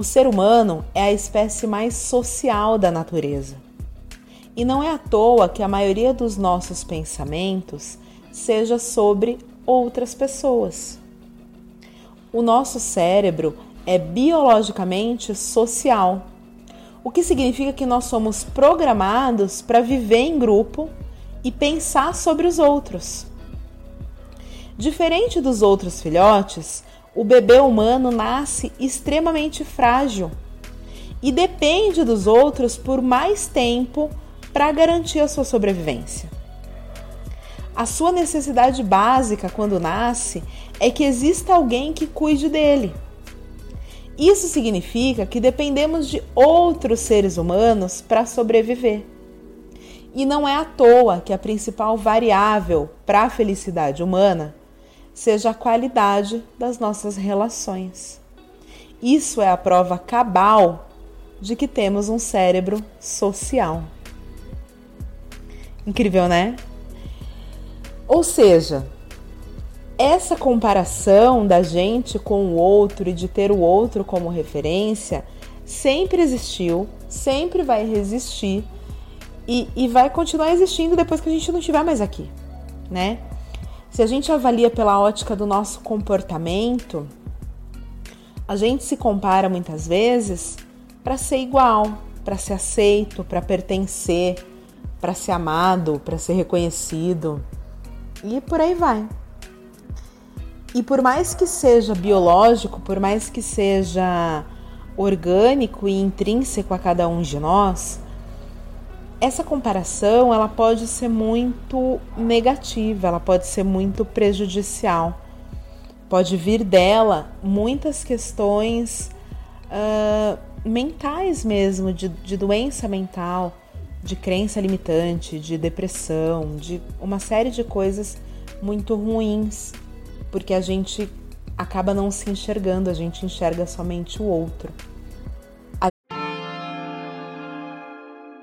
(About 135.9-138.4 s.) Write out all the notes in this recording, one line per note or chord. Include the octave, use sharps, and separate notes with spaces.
E3 F#3 C4 D4 F4 A4 G#5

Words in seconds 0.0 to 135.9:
ser humano é a espécie mais social da natureza. E não é à toa que a maioria dos nossos pensamentos seja sobre outras pessoas. O nosso cérebro é biologicamente social, o que significa que nós somos programados para viver em grupo e pensar sobre os outros. Diferente dos outros filhotes, o bebê humano nasce extremamente frágil e depende dos outros por mais tempo para garantir a sua sobrevivência. A sua necessidade básica quando nasce é que exista alguém que cuide dele. Isso significa que dependemos de outros seres humanos para sobreviver. E não é à toa que a principal variável para a felicidade humana seja a qualidade das nossas relações. Isso é a prova cabal de que temos um cérebro social. Incrível, né? Ou seja, essa comparação da gente com o outro e de ter o outro como referência sempre existiu, sempre vai resistir e, e vai continuar existindo depois que a gente não estiver mais aqui, né? Se a gente avalia pela ótica do nosso comportamento, a gente se compara muitas vezes para ser igual, para ser aceito, para pertencer, para ser amado, para ser reconhecido. E por aí vai. E por mais que seja biológico, por mais que seja orgânico e intrínseco a cada um de nós, essa comparação ela pode ser muito negativa, ela pode ser muito prejudicial pode vir dela muitas questões uh, mentais mesmo, de, de doença mental, de crença limitante, de depressão, de uma série de coisas muito ruins, porque a gente acaba não se enxergando, a gente enxerga somente o outro. A